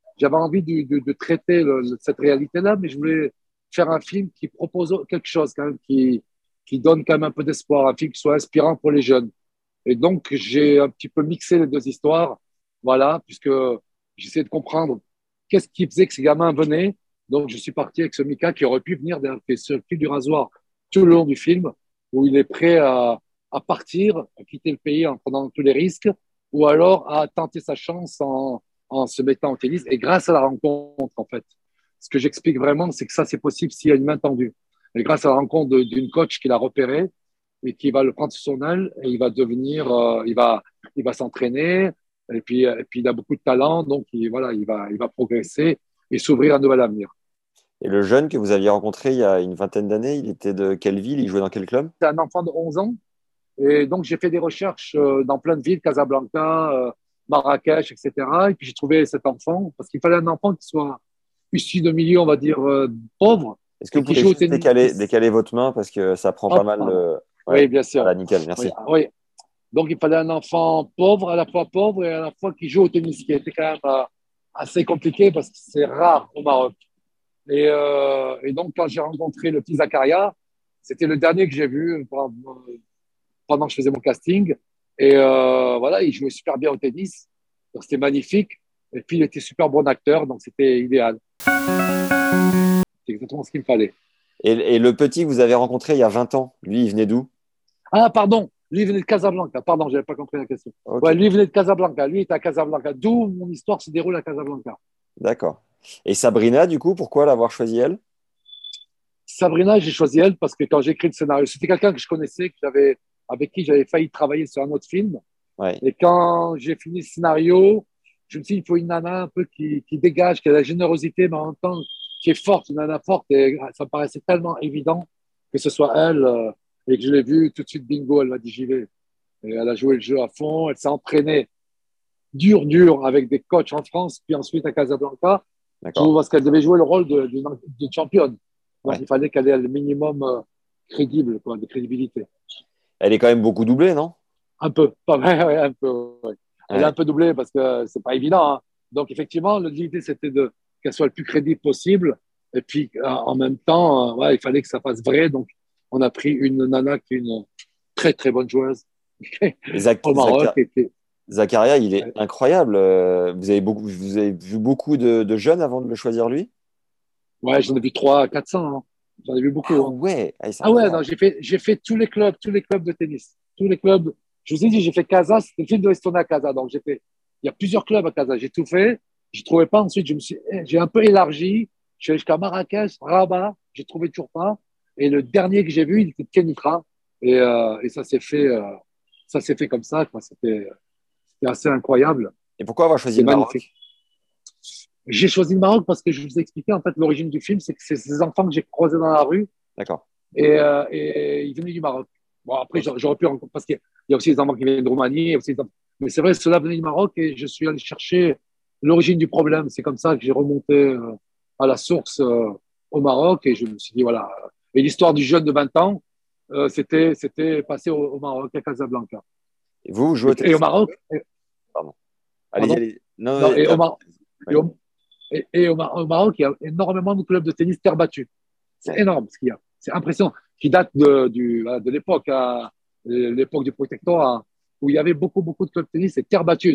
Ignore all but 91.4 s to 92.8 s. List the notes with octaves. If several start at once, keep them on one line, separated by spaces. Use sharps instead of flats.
C#4 F#5
F#3
E5
C#4
C#4 F#5
F#3
F#3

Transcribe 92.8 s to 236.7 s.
C'est exactement ce qu'il me fallait. Et, et le petit que vous avez rencontré il y a 20 ans, lui, il venait d'où? Ah, pardon, lui il venait de Casablanca. Pardon, j'avais pas compris la question. Ok, Ouais, lui il venait de Casablanca. Lui il était à Casablanca. D'où mon histoire se déroule à Casablanca. D'accord. Et Sabrina, du coup, pourquoi l'avoir choisi elle? Sabrina, j'ai choisi elle parce que quand j'ai écrit le scénario, c'était quelqu'un que je connaissais, que j'avais, avec qui j'avais failli travailler sur un autre film. Ouais. Et quand j'ai fini le scénario, je me suis dit, il faut une nana un peu qui, qui dégage, qui a la générosité, mais en même temps qui est forte, une nana forte. Et ça me paraissait tellement évident que ce soit elle. euh, et que je l'ai vue tout de suite, bingo, elle m'a dit, j'y vais. Et elle a joué le jeu à fond, elle s'est entraînée dur, dur avec des coachs en France, puis ensuite à Casablanca, parce qu'elle devait jouer le rôle de, d'une, d'une championne. Donc Ouais. il fallait qu'elle ait le minimum euh, crédible, quoi, de crédibilité. Elle est quand même beaucoup doublée, non? Un peu, pas vrai, un peu. ouais. Elle Ouais. est un peu doublée parce que c'est pas évident. hein. Donc effectivement, l'idée c'était de qu'elle soit le plus crédible possible. Et puis euh, en même temps, euh, ouais, il fallait que ça fasse vrai. Donc on a pris une nana qui est une très très bonne joueuse au Maroc. Zakaria, il est Ouais. incroyable. Euh, Vous avez, beaucoup, vous avez vu beaucoup de, de jeunes avant de le choisir lui? Ouais, j'en ai vu 3 400. hein. J'en ai vu beaucoup. Ah hein. ouais, ah, c'est Ah ouais, non, j'ai fait, j'ai fait tous les clubs, tous les clubs de tennis, tous les clubs. Je vous ai dit, j'ai fait Casa, c'était le film de Estonia à Casa. Donc, j'ai fait, il y a plusieurs clubs à Casa. J'ai tout fait. Je trouvais pas. Ensuite, je me suis, eh, j'ai un peu élargi. Je suis allé jusqu'à Marrakech, Rabat. J'ai trouvé toujours pas. Et le dernier que j'ai vu, il était de Kenitra. Et, euh, et ça s'est fait, euh, ça s'est fait comme ça, quoi. C'était, c'était assez incroyable. Et pourquoi avoir choisi le Maroc? magnifique. J'ai choisi le Maroc parce que je vous ai expliqué, en fait, l'origine du film, c'est que c'est ces enfants que j'ai croisés dans la rue D'accord. et, euh, et il venait du Maroc. Bon, après, j'aurais pu rencontrer, parce qu'il y a aussi des enfants qui viennent de Roumanie, aussi des enfants- mais c'est vrai, cela venait du Maroc et je suis allé chercher l'origine du problème. C'est comme ça que j'ai remonté euh, à la source euh, au Maroc et je me suis dit, voilà. Et l'histoire du jeune de 20 ans, euh, c'était, c'était passé au, au Maroc, à Casablanca. Et vous, vous jouez au Et au Maroc, et, Allez, pardon allez. Non, non, et au, allez. Mar- et au- et- et au Mar- au Maroc, il y a énormément de clubs de tennis terre battue. C'est énorme ce qu'il y a. C'est impressionnant. Qui date de, du, de l'époque, à- l'époque du protectorat, où il y avait beaucoup, beaucoup de clubs de tennis et terre battue.